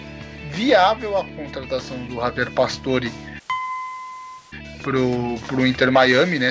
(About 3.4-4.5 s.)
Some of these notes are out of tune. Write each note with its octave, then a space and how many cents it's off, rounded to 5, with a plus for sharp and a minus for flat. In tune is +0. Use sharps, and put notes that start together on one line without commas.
C6 -35